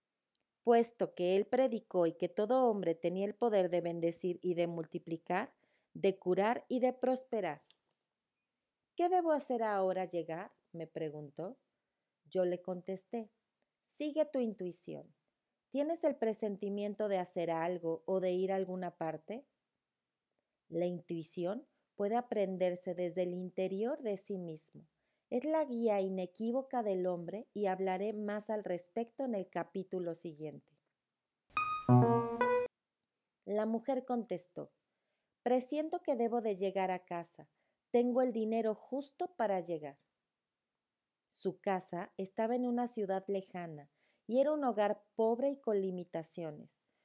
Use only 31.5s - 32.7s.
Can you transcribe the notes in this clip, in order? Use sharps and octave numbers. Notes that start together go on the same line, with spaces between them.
D#6
B2
A#3
B4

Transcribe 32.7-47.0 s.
La mujer contestó, Presiento que debo de llegar a casa. Tengo el dinero justo para llegar. Su casa estaba en una ciudad lejana y era un hogar pobre y con limitaciones.